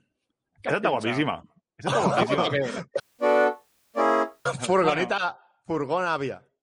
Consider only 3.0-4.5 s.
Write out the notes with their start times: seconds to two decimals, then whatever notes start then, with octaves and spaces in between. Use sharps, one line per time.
3.21 B3 D4 F#4 A4 D5
3.96 A#3 C#4 E4 G#4 D5